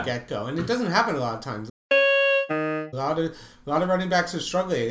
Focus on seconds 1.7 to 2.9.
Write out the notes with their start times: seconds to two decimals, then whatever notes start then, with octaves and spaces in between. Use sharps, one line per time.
1.91 C#5
2.50 D#3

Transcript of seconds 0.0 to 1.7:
the get go, and it doesn't happen a lot of times.